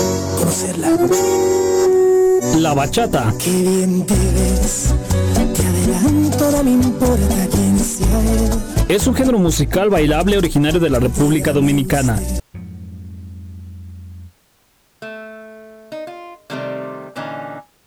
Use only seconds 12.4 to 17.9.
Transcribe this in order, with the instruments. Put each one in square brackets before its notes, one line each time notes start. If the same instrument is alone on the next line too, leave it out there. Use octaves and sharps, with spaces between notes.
[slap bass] F2 G#2 F3 F#3
[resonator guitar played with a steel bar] A3
D#4
F4
C3 D#3 G3 A3 B3 C4
A#2 D3 E3 C#4 D#4